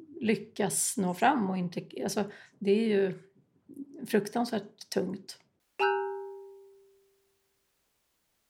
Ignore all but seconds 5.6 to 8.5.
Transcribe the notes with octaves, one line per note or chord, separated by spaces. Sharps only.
G4 G#5 A#5 E6 F#6 G6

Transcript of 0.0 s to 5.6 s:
lyckas nå fram och inte, alltså det är ju fruktansvärt tungt.